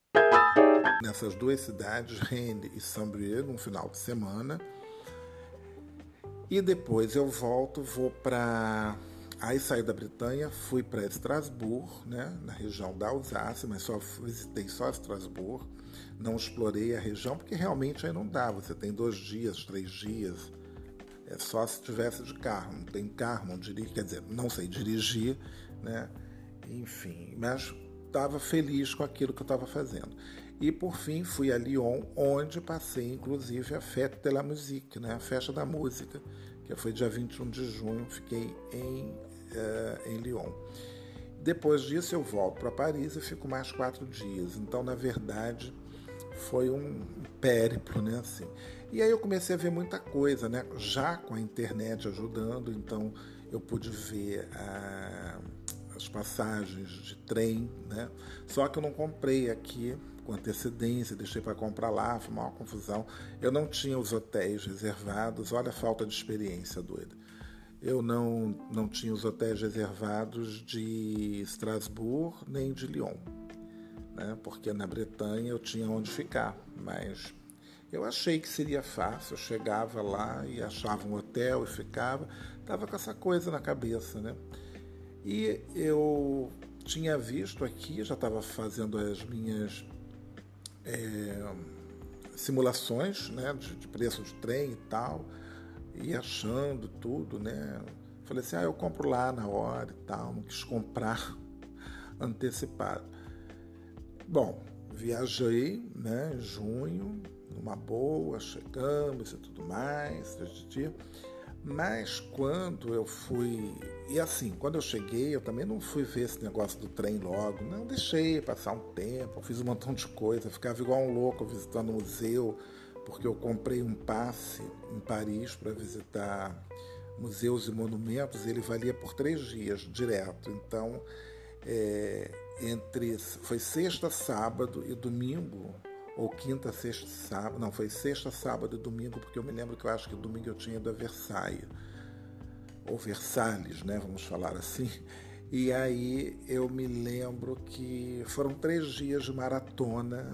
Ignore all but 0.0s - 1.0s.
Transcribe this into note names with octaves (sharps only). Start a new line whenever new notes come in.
G#4 A#4 E5 G6 G#6
G#5 B5 D#6 E6 A6
D#4 G4 G#4 C#5 D5 E5
A5 G6 G#6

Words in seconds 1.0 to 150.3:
nessas duas cidades, Rennes e Saint-Brieuc, num final de semana. E depois eu volto, vou para Aí saí da Bretanha, fui para Estrasburgo, né, na região da Alsácia, mas só visitei só Estrasburgo. Não explorei a região porque realmente aí não dá. Você tem dois dias, três dias. É só se tivesse de carro. Não tem carro, não dirijo, quer dizer, não sei dirigir, né? Enfim, mas estava feliz com aquilo que eu estava fazendo. E por fim fui a Lyon, onde passei inclusive a Fête de la Musique, né? a festa da música, que foi dia 21 de junho, fiquei em, em Lyon. Depois disso eu volto para Paris e fico mais quatro dias. Então, na verdade, foi um périplo, né? Assim. E aí eu comecei a ver muita coisa, né? Já com a internet ajudando, então eu pude ver a, as passagens de trem, né? Só que eu não comprei aqui com antecedência, deixei para comprar lá, foi uma confusão. Eu não tinha os hotéis reservados, olha a falta de experiência doida. Eu não, não tinha os hotéis reservados de Estrasburgo nem de Lyon, né? porque na Bretanha eu tinha onde ficar, mas eu achei que seria fácil. Eu chegava lá e achava um hotel e ficava, estava com essa coisa na cabeça, né? E eu tinha visto aqui, já estava fazendo as minhas é, simulações né, de, de, preço de trem e tal, e achando tudo, né? Falei assim, ah, eu compro lá na hora e tal, não quis comprar antecipado. Bom, viajei né, em junho, numa boa, chegamos e tudo mais, Mas quando eu fui. E assim, quando eu cheguei, eu também não fui ver esse negócio do trem logo. Não, deixei passar um tempo, fiz um montão de coisa, ficava igual um louco visitando museu, porque eu comprei um passe em Paris para visitar museus e monumentos, ele valia por três dias direto. Então, é, entre. Foi sexta, sábado e domingo ou quinta, sexta, sábado. Não, foi sexta, sábado e domingo, porque eu me lembro que eu acho que domingo eu tinha ido a Versailles. Ou Versalhes, né? Vamos falar assim. E aí eu me lembro que foram três dias de maratona,